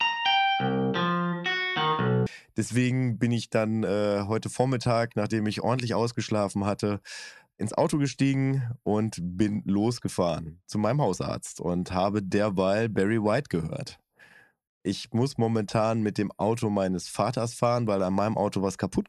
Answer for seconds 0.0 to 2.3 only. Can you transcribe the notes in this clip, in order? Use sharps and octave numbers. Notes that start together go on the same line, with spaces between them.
A#5
G5
C2
F3
F#4
D#3
B1